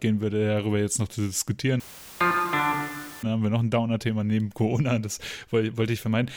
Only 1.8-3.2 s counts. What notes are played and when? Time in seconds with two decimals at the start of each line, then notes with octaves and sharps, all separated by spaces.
2.21 F3 F4
2.53 D3 D4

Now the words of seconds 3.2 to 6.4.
Da haben wir noch ein Downer-Thema neben Corona, das wollte wollt ich vermeiden.